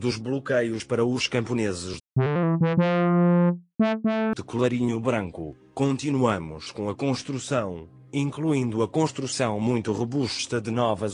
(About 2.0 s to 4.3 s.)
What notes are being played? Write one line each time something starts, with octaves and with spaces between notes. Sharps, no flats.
C3
D3
F3
E3
E3
F3
A3
A3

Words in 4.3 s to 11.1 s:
de colarinho branco, continuamos com a construção, incluindo a construção muito robusta de novas